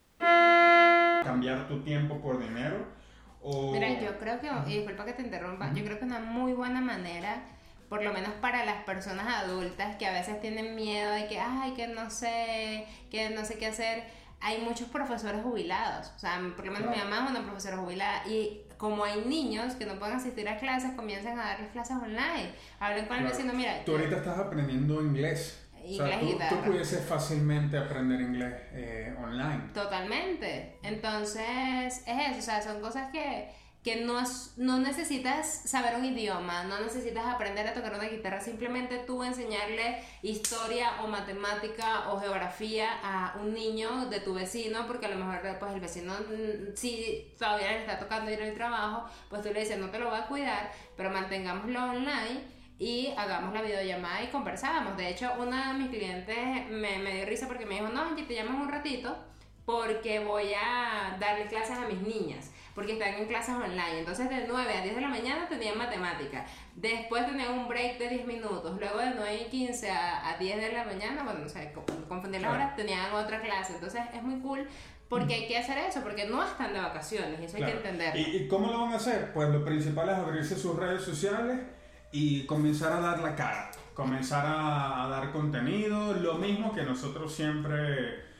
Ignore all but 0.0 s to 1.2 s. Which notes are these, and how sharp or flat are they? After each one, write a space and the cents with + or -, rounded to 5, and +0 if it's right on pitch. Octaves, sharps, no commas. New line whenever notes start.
F4 -30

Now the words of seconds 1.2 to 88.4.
cambiar tu tiempo por dinero. O... Mira, yo creo que, y disculpa que te interrumpa, yo creo que una muy buena manera por lo menos para las personas adultas que a veces tienen miedo de que, ay, que no sé, que no sé qué hacer. Hay muchos profesores jubilados, o sea, por lo menos mi mamá es una profesora jubilada y como hay niños que no pueden asistir a clases, comienzan a darles clases online. Hablen con el vecino, mira. Tú ahorita estás aprendiendo inglés. o sea, tú, tú, pudieses fácilmente aprender inglés eh, online. Totalmente. Entonces, es eso, o sea, son cosas que que no, no necesitas saber un idioma, no necesitas aprender a tocar una guitarra, simplemente tú enseñarle historia o matemática o geografía a un niño de tu vecino, porque a lo mejor pues el vecino mm, si todavía le está tocando ir al trabajo, pues tú le dices no te lo voy a cuidar, pero mantengámoslo online y hagamos la videollamada y conversábamos. De hecho, una de mis clientes me, dio risa porque me dijo, no, te llaman un ratito porque voy a darle clases a mis niñas porque están en clases online. Entonces de 9 a 10 de la mañana tenían matemática. Después tenían un break de 10 minutos. Luego de 9 y 15 a, 10 de la mañana, bueno, no sé, confundí la hora, tenían otra clase. Entonces es muy cool porque hay que hacer eso, porque no están de vacaciones, eso hay que entender. ¿Y, cómo lo van a hacer? Pues lo principal es abrirse sus redes sociales y comenzar a dar la cara, comenzar a dar contenido, lo mismo que nosotros siempre